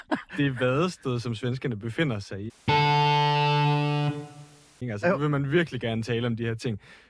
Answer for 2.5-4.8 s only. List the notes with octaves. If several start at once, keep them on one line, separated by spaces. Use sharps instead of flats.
D3 A4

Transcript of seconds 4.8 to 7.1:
Ikke? Altså, nu vil man virkelig gerne tale om de her ting.